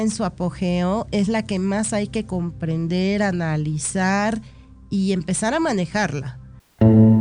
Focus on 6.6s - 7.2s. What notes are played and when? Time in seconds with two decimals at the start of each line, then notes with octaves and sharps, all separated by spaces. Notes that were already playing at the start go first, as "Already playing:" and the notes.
6.81 A2